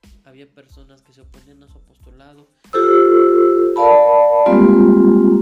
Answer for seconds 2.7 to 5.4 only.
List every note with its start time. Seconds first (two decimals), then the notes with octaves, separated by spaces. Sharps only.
2.73 F4 G4 A4 C5 E6
3.76 A#4 D5 F5 A5 B5
4.46 G3 G#3 A#3 C4 F4 G4